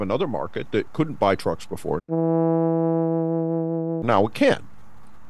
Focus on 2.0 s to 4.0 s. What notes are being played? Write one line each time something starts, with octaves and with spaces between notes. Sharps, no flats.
E3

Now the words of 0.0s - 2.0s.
another market that couldn't buy trucks before.